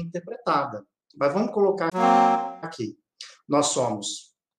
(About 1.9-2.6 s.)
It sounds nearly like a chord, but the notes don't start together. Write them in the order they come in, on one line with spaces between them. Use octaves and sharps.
F#3 A#3 C4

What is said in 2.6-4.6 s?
aqui. Nós somos